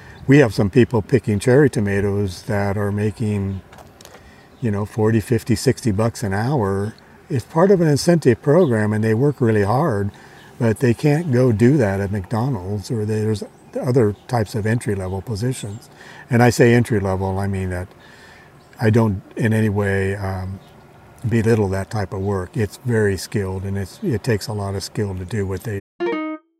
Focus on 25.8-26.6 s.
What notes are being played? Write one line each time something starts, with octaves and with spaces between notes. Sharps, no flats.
F4
A#4
D#4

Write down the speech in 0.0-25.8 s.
we have some people picking cherry tomatoes that are making, you know, 40, 50, 60 bucks an hour it's part of an incentive program and they work really hard, but they can't go do that at McDonald's or there's other types of entry level positions. And I say entry level, I mean that I don't in any way um, belittle that type of work. It's very skilled and it's, it takes a lot of skill to do what they